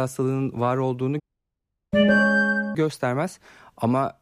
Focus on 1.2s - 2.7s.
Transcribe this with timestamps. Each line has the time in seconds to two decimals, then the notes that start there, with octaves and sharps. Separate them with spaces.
1.93 G#3 D5
2.09 C#5 G6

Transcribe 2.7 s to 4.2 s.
göstermez. Ama